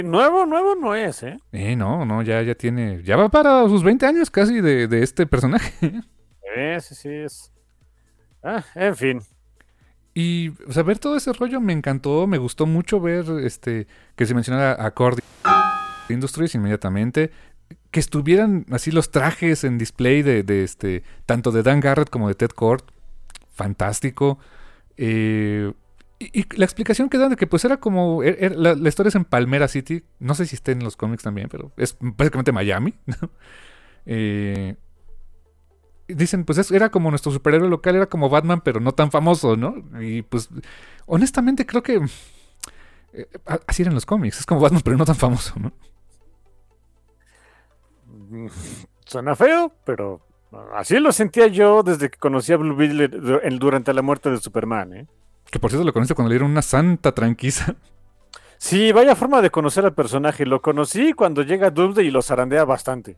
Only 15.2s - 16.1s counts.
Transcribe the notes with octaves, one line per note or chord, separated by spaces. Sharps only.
G5 G#5 D#6 E6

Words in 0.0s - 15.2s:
nuevo, nuevo no es, ¿eh? Eh, no, no, ya, ya tiene, ya va para sus 20 años casi de, de este personaje. Sí, sí, sí, es... Ah, en fin. Y o sea, ver todo ese rollo me encantó, me gustó mucho ver este que se mencionara a Cord